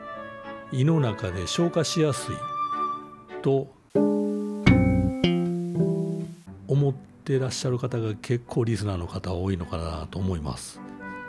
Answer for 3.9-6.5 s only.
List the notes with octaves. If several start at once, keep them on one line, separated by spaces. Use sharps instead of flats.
G#3 D4
A#1 F#2 A#2 C4 C#7
F3
E3 G3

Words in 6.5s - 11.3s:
思ってらっしゃる方が結構リスナーの方多いのかなと思います。